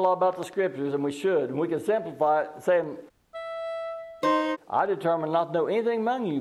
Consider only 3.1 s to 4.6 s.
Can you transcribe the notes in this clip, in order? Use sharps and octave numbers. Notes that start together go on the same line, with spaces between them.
E5
D#4 C5